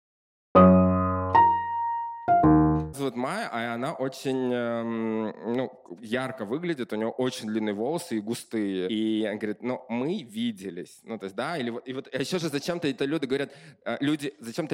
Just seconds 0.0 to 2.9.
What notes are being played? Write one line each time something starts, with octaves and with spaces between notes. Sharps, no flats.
F#2 C#5 D#6
A#5
F5
D#2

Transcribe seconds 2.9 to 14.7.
зовут Майя, а она очень эм, ну, ярко выглядит, у нее очень длинные волосы и густые. И она говорит, ну, мы виделись. Ну, то есть, да, или вот, и вот а еще же зачем-то это люди говорят, э, люди, зачем-то